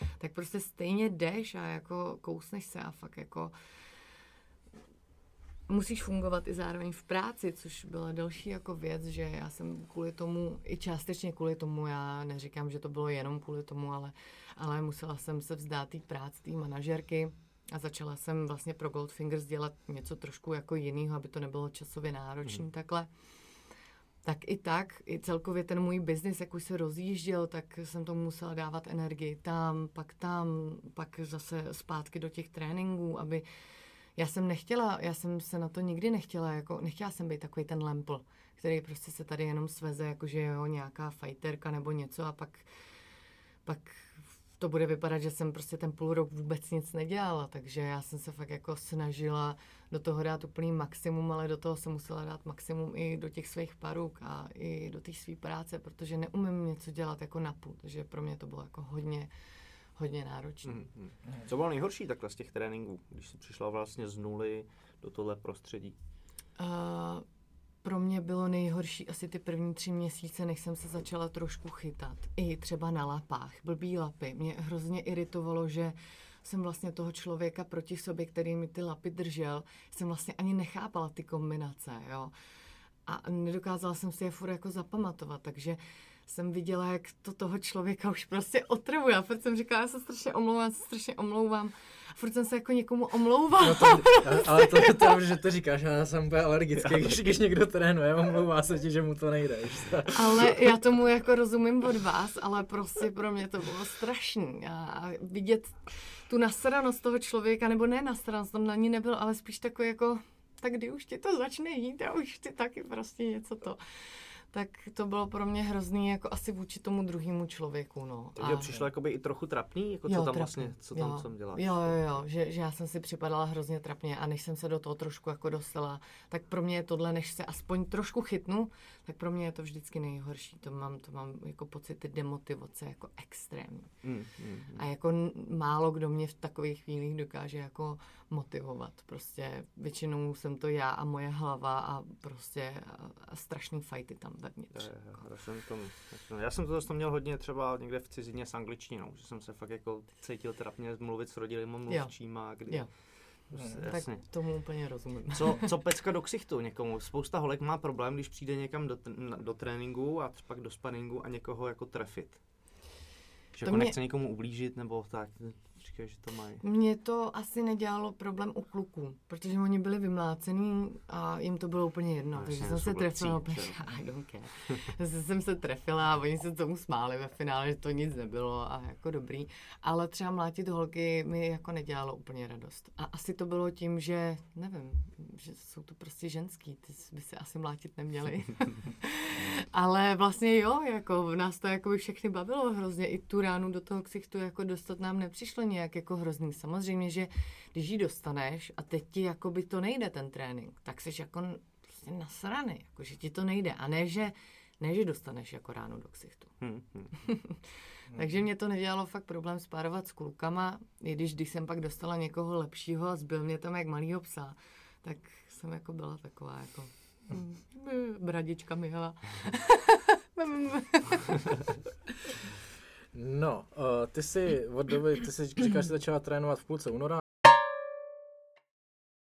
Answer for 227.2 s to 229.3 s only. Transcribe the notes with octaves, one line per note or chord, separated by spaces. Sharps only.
C#5 D5 A#5 C6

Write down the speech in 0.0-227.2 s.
tak prostě stejně jdeš a jako kousneš se a fakt jako musíš fungovat i zároveň v práci, což byla další jako věc, že já jsem kvůli tomu, i částečně kvůli tomu, já neříkám, že to bylo jenom kvůli tomu, ale, ale musela jsem se vzdát té práce, té manažerky, a začala jsem vlastně pro Goldfingers dělat něco trošku jako jiného, aby to nebylo časově náročné mm. takhle. Tak i tak, i celkově ten můj biznis, jak už se rozjížděl, tak jsem tomu musela dávat energii tam, pak tam, pak zase zpátky do těch tréninků, aby já jsem nechtěla, já jsem se na to nikdy nechtěla, jako nechtěla jsem být takový ten lempl, který prostě se tady jenom sveze, jakože jo, nějaká fighterka nebo něco a pak, pak to bude vypadat, že jsem prostě ten půl rok vůbec nic nedělala, takže já jsem se fakt jako snažila do toho dát úplný maximum, ale do toho jsem musela dát maximum i do těch svých paruk a i do té své práce, protože neumím něco dělat jako napůl, takže pro mě to bylo jako hodně, hodně náročné. Mm-hmm. Co bylo nejhorší takhle z těch tréninků, když jsi přišla vlastně z nuly do tohle prostředí? Uh, pro mě bylo nejhorší asi ty první tři měsíce, než jsem se začala trošku chytat. I třeba na lapách, blbý lapy. Mě hrozně iritovalo, že jsem vlastně toho člověka proti sobě, který mi ty lapy držel, jsem vlastně ani nechápala ty kombinace, jo. A nedokázala jsem si je furt jako zapamatovat, takže uh, jsem viděla, jak to toho člověka už prostě otravuje. A furt jsem říkala, já se strašně omlouvám, já se strašně omlouvám. A furt jsem se jako někomu omlouvala. No to, ale to, to, to, že to říkáš, já jsem úplně alergický, když, když někdo trénuje, omlouvá se ti, že mu to nejde. ale já tomu jako rozumím od vás, ale prostě pro mě to bylo strašný. A vidět tu nasranost toho člověka, nebo ne nasranost, to na ní nebylo, ale spíš takový jako, tak kdy už ti to začne jít a už ty taky prostě něco to tak to bylo pro mě hrozný jako asi vůči tomu druhému člověku, no. Takže přišlo jakoby i trochu trapný, jako co jo, tam trapný. vlastně, co tam jo. jsem dělal. Jo, jo, jo, že, že já jsem si připadala hrozně trapně a než jsem se do toho trošku jako dostala, tak pro mě je tohle, než se aspoň trošku chytnu, tak pro mě je to vždycky nejhorší. To mám, to mám jako pocity demotivace jako extrémní. Mm, mm, mm. A jako málo kdo mě v takových chvílích dokáže jako motivovat. Prostě většinou jsem to já a moje hlava a prostě a, a strašný fajty tam vevnitř. Je, já, jsem tom, já jsem to, to měl hodně třeba někde v cizině s angličtinou, že jsem se fakt jako cítil trapně mluvit s rodilým mluvčím a kdy... Jo. Prostě, tak jasně. tomu úplně rozumím. Co, co pecka do ksichtu někomu? Spousta holek má problém, když přijde někam do, do tréninku a pak do sparingu a někoho jako trefit. Že to jako mě... nechce někomu ublížit nebo tak říkají, že to mají. Mně to asi nedělalo problém u kluků, protože oni byli vymlácený a jim to bylo úplně jedno, no, takže jsem se trefila, I don't care. Zase jsem se trefila a oni se tomu smáli ve finále, že to nic nebylo a jako dobrý, ale třeba mlátit holky mi jako nedělalo úplně radost. A asi to bylo tím, že, nevím, že jsou to prostě ženský, ty by se asi mlátit neměli. ale vlastně jo, jako v nás to jako by všechny bavilo hrozně, i tu ránu do toho ksichtu jako dostat nám nepřišlo nějak jako hrozný. Samozřejmě, že když ji dostaneš a teď ti jako by to nejde ten trénink, tak jsi jako prostě nasraný, jako že ti to nejde. A ne, že ne, že dostaneš jako ráno do ksichtu. Hmm, hmm. Takže mě to nedělalo fakt problém spárovat s klukama, i když, když jsem pak dostala někoho lepšího a zbyl mě tam jak malýho psa, tak jsem jako byla taková jako hmm, bradička Mihala. No, uh, ty jsi od doby, ty jsi říkáš, že začala trénovat v půlce února